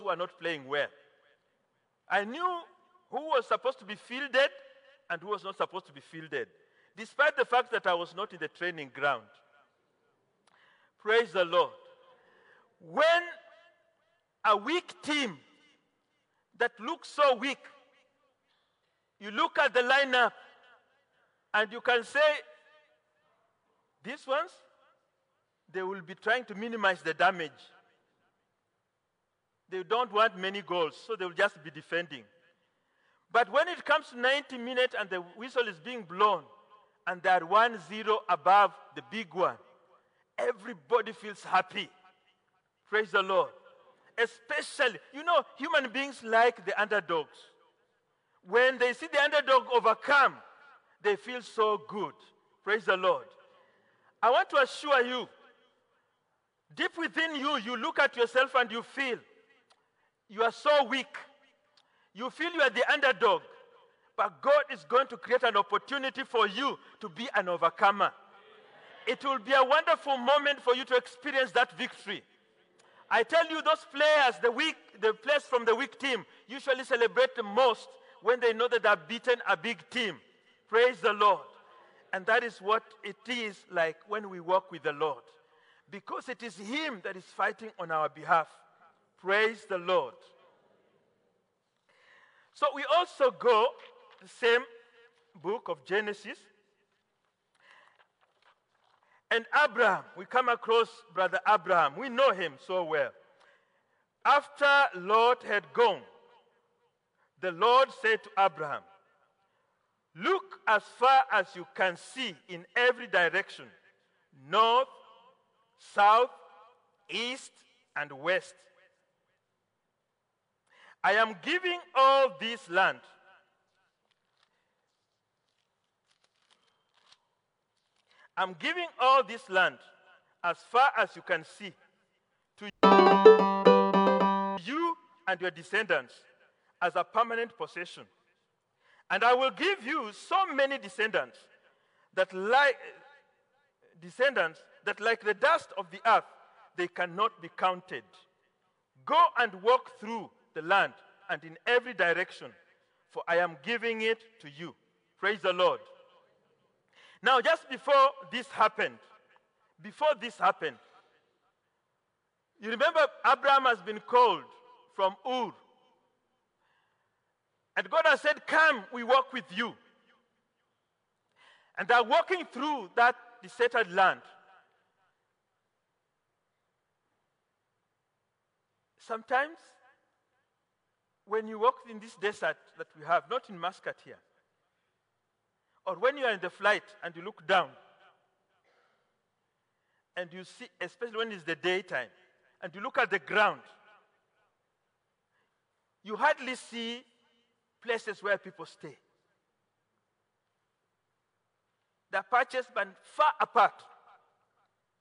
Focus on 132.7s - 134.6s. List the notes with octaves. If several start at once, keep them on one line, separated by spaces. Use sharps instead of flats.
G3 A4
G4
F#4
G4
G3
A4
G3
G3 B4
G3
C5
G3